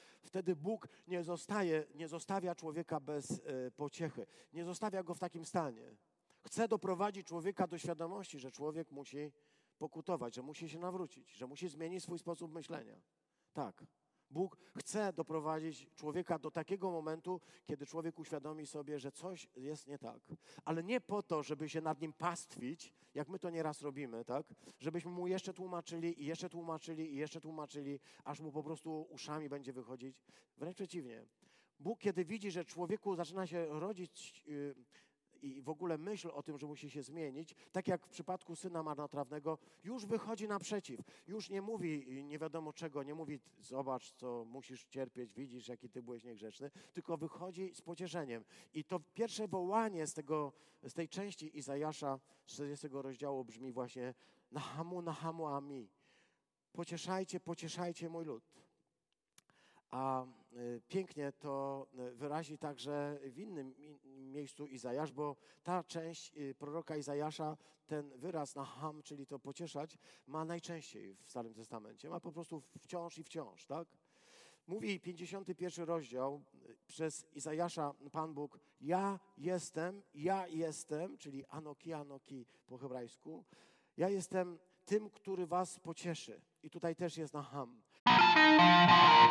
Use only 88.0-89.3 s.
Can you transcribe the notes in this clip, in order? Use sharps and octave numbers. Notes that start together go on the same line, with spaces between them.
F#3 B3
F4 A5
D#4
F3
B2 F3
F3 A#4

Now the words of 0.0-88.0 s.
wtedy Bóg nie, zostaje, nie zostawia człowieka bez e, pociechy, nie zostawia go w takim stanie. Chce doprowadzić człowieka do świadomości, że człowiek musi pokutować, że musi się nawrócić, że musi zmienić swój sposób myślenia. Tak. Bóg chce doprowadzić człowieka do takiego momentu, kiedy człowiek uświadomi sobie, że coś jest nie tak. Ale nie po to, żeby się nad nim pastwić, jak my to nieraz robimy, tak? Żebyśmy mu jeszcze tłumaczyli i jeszcze tłumaczyli i jeszcze tłumaczyli, aż mu po prostu uszami będzie wychodzić. Wręcz przeciwnie. Bóg, kiedy widzi, że człowieku zaczyna się rodzić yy, i w ogóle myśl o tym, że musi się zmienić, tak jak w przypadku syna marnotrawnego, już wychodzi naprzeciw. Już nie mówi nie wiadomo czego, nie mówi zobacz, co musisz cierpieć, widzisz, jaki ty byłeś niegrzeczny, tylko wychodzi z pocieszeniem. I to pierwsze wołanie z, tego, z tej części Izajasza 40 rozdziału brzmi właśnie Nahamu, Nahamu, Ami. Pocieszajcie, pocieszajcie mój lud. A y, pięknie to y, wyrazi także w innym miejscu Izajasz, bo ta część y, proroka Izajasza, ten wyraz na ham, czyli to pocieszać, ma najczęściej w Starym Testamencie. Ma po prostu wciąż i wciąż, tak? Mówi 51 rozdział przez Izajasza Pan Bóg, ja jestem, ja jestem, czyli anoki, anoki po hebrajsku, ja jestem tym, który was pocieszy. I tutaj też jest na ham.